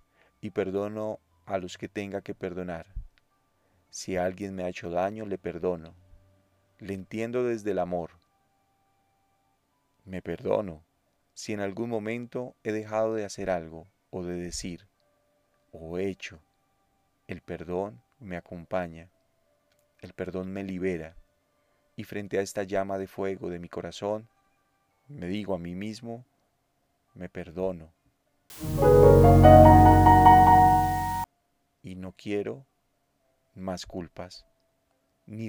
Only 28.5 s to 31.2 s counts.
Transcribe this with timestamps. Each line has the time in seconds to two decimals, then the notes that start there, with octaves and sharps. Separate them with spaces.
28.62 F#1 F#2 D#3
28.78 C#5
28.82 G#4 B4
29.03 A#4 C#5
29.24 C#5 F5
29.43 D#5 F#5
29.64 F#5 A#5
29.85 F#5 A#5
30.05 F#5 A#5
30.25 F#5 A#5
30.46 F#5 A#5